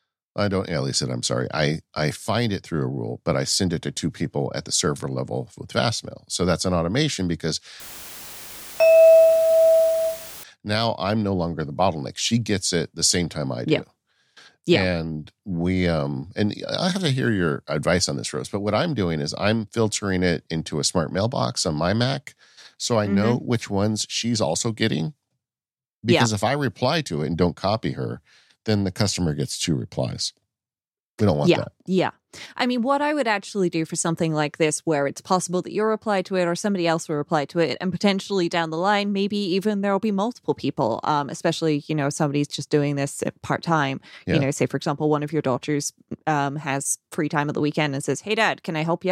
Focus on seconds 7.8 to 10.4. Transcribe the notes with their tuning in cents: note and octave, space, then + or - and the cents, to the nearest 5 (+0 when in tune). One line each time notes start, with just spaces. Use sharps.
E5 -20